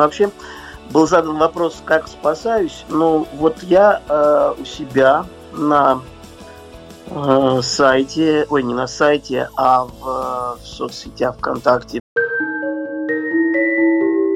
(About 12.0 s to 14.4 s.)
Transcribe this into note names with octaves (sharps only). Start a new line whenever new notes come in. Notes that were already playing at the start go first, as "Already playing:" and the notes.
A#4 G6
D#4
C#5
D#4
A#4 A#6
E4
C#5 B6
E4
G4